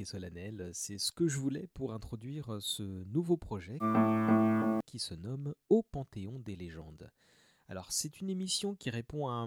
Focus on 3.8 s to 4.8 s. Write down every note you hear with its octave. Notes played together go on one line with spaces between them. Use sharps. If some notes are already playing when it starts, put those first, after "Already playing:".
Already playing: A2 D6
A2
A2
A2